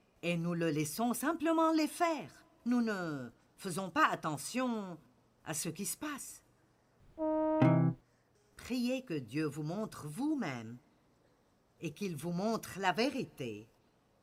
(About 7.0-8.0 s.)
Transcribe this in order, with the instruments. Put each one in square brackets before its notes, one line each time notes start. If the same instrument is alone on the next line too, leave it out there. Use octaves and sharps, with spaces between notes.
[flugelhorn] D#4
[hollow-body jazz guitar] C3 E3